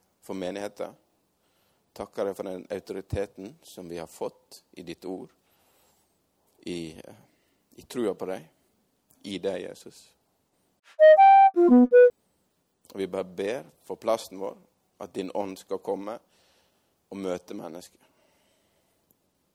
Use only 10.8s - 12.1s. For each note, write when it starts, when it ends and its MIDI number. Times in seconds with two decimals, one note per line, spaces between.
10.99 11.11 75
11.17 11.46 79
11.55 11.69 65
11.69 11.83 59
11.91 12.04 71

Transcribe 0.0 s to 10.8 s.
for menigheten. Takker deg for den autoriteten som vi har fått i ditt ord, i, i trua på deg, i deg, Jesus.